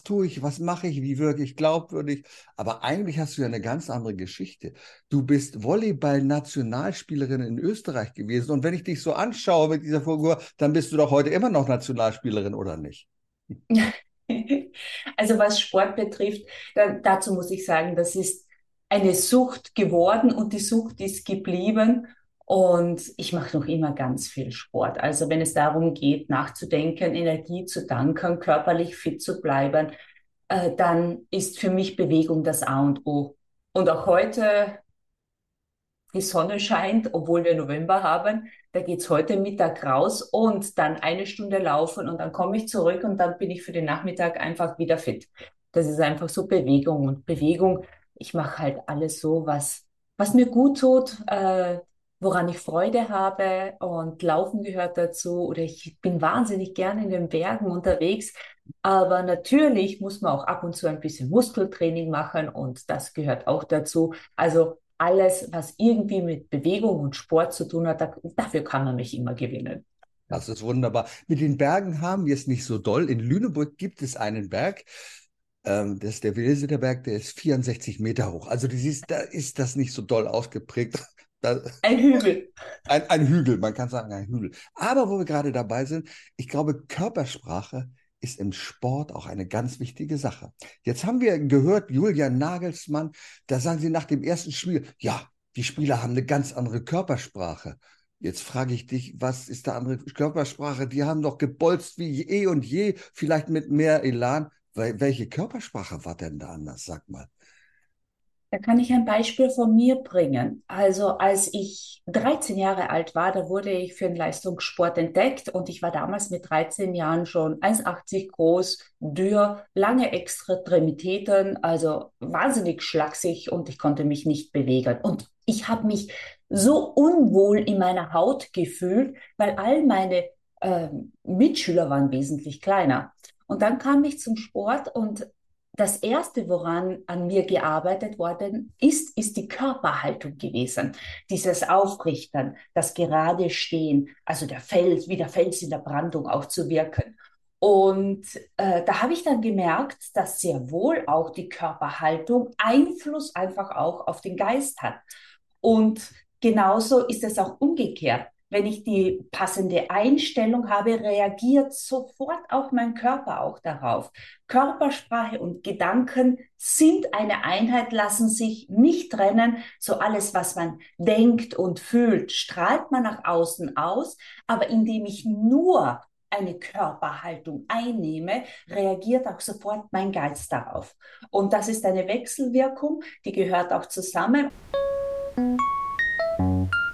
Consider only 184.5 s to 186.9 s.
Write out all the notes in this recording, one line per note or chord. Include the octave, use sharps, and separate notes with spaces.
C#5
B3
C#6
A#6
E5
F#2
F6